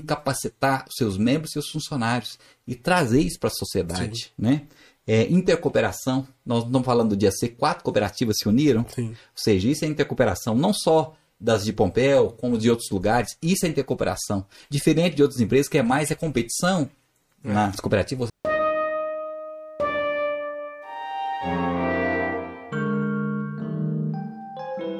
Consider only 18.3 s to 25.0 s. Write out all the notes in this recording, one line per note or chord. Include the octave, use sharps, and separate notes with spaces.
D#5
D5
G5 A#5
F2 C#3 C#5
G2 A#3 D4 E4 G4
D3 G#3 A#4 C#6 F6 G6
D#3 G3 A3
G5
C5 G#5
G3 E4 B4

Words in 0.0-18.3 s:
capacitar os seus membros e seus funcionários e trazer isso para a sociedade, né? É, intercooperação, nós não estamos falando do dia C, quatro cooperativas se uniram, Sim. ou seja, isso é intercooperação, não só das de Pompéu, como de outros lugares, isso é intercooperação. Diferente de outras empresas que é mais a competição, nas cooperativas